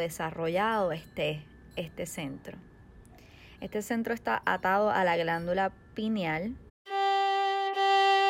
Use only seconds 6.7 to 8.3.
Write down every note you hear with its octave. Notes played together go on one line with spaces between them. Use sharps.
G4
G4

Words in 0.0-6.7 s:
desarrollado esté este centro. Este centro está atado a la glándula pineal